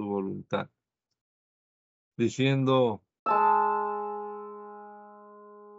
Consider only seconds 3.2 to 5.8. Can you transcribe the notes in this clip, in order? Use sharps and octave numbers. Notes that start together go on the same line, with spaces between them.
G#3 A5 E6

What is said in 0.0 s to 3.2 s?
voluntad. Diciendo